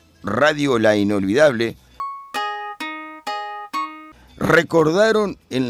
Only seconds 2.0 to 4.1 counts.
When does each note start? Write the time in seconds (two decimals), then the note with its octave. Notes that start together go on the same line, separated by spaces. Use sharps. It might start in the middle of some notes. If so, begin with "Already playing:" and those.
Already playing: C#6
2.34 G#4 D#5
2.80 D#4
3.27 G#4 D#5
3.73 D#4 C#6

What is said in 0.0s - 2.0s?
Radio La Inolvidable,